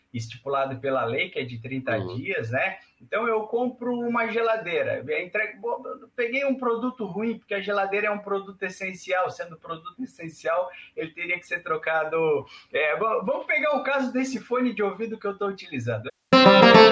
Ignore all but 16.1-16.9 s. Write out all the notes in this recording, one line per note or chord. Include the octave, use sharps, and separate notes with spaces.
C4
G3
A#3
A3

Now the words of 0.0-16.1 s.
estipulado pela lei, que é de 30 uhum. dias, né? Então eu compro uma geladeira, entrego, peguei um produto ruim, porque a geladeira é um produto essencial, sendo produto essencial, ele teria que ser trocado. É, vamos pegar o caso desse fone de ouvido que eu estou utilizando.